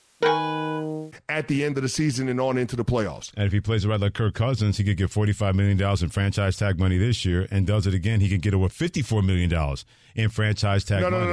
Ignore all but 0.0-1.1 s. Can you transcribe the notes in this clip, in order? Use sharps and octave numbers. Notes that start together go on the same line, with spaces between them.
D#3 A#4 B4 G5 G#5 C#6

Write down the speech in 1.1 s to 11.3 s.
at the end of the season and on into the playoffs. And if he plays right like Kirk Cousins, he could get $45 million in franchise tag money this year and does it again, he could get over $54 million in franchise tag No, no, money.